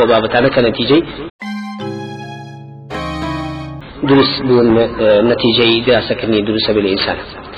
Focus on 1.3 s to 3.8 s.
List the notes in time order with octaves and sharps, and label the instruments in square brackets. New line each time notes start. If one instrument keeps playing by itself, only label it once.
[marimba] G#3 [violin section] G5 C6
[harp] A2 C#3 A3 [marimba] E4 G4 C5 [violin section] G#5
[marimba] F5
[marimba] D2 E3 [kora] C#3 C4 [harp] D#4 [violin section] D#5 G5 C#6
[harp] C#3 D4 [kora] E4 [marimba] B5